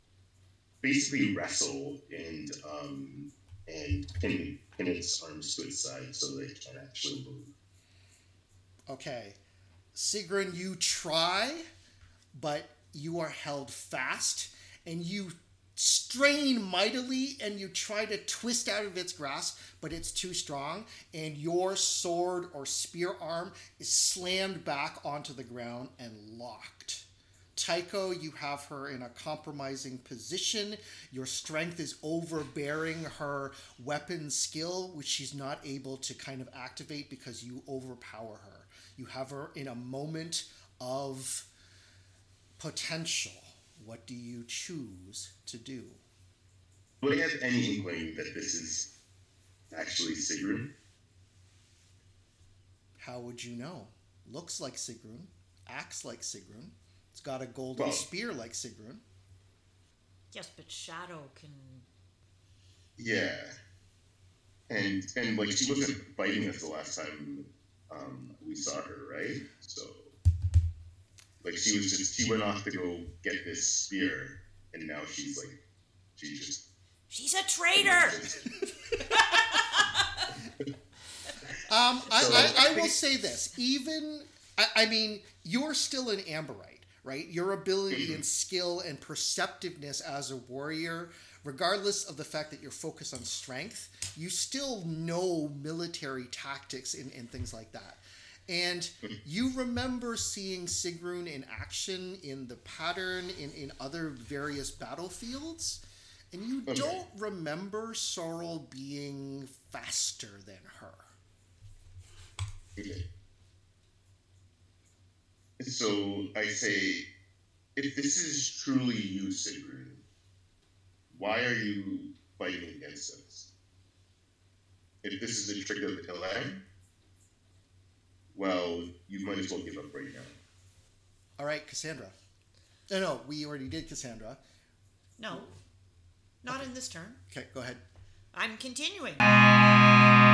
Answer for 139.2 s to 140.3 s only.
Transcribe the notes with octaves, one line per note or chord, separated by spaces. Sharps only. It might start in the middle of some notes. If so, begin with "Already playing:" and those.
Already playing: B2 G#3 B3 G#5
G#5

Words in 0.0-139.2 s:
basically wrestle and um, and pin, pin its arms to its side so they can actually move. Okay, Sigrun, you try, but you are held fast, and you strain mightily, and you try to twist out of its grasp, but it's too strong, and your sword or spear arm is slammed back onto the ground and locked. Tycho, you have her in a compromising position. Your strength is overbearing her weapon skill, which she's not able to kind of activate because you overpower her. You have her in a moment of potential. What do you choose to do? Do I have any inkling that this is actually Sigrun? How would you know? Looks like Sigrun, acts like Sigrun. It's got a golden Well- spear like Sigrun. Yes, but Shadow can. Yeah. And and like she wasn't biting us the last time um, we saw her, right? So like she was just she went off to go get this spear, and now she's like she just She's a traitor! Um, I, I, I I will say this. Even, I, I mean, you're still an Amberite, right? Your ability mm-hmm. and skill and perceptiveness as a warrior, regardless of the fact that you're focused on strength, you still know military tactics and, and things like that. And mm-hmm. you remember seeing Sigrun in action in the pattern in, in other various battlefields. And you Okay. don't remember Sorrel being faster than her. okay. So I say, if this is truly you, Sigrun, why are you fighting against us? If this is a trick of the Ilan, well, you might as well give up right now. All right, Cassandra. No, no, we already did Cassandra. No, not in this turn. Okay, go ahead. I'm continuing.